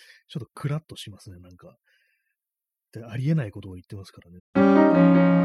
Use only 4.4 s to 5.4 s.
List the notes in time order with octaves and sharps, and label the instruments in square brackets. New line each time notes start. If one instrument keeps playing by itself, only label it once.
[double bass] G3 [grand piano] C#4
[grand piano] D#4
[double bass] F3 [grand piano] C#4
[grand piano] C#4